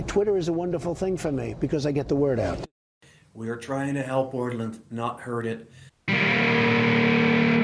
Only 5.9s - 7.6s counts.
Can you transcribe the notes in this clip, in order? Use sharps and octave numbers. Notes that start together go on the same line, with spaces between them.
G3 A#3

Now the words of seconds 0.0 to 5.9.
Twitter is a wonderful thing for me because I get the word out. We are trying to help Portland, not hurt it.